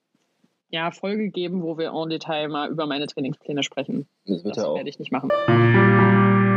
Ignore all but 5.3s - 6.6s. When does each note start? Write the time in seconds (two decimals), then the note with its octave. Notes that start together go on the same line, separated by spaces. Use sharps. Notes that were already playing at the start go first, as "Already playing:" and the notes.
Already playing: D5
5.48 A#2
5.74 G3
5.99 G3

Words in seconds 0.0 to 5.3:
ja, Folge geben, wo wir en Detail mal über meine Trainingspläne sprechen. Das, wird das ja auch, werde ich nicht machen.